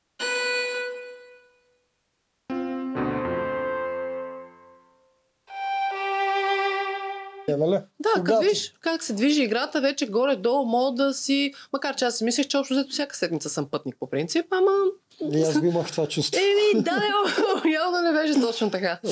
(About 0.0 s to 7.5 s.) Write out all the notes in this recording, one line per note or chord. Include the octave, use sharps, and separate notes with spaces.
B4 F#6
C4 F4
D2 B2 D3 C5
F2
G5
G4